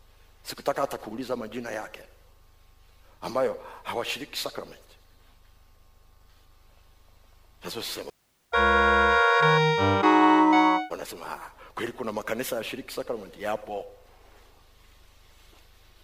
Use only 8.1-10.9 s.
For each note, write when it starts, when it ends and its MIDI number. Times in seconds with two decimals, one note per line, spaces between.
8.54 9.14 37
8.54 9.39 70
8.54 9.57 71
8.54 9.57 73
8.54 9.55 77
9.42 9.71 51
9.42 9.99 70
9.78 9.94 43
9.78 9.98 55
10.03 10.76 54
10.03 10.82 63
10.03 10.43 66
10.03 10.42 68
10.03 10.76 83
10.53 10.74 73
10.53 10.83 78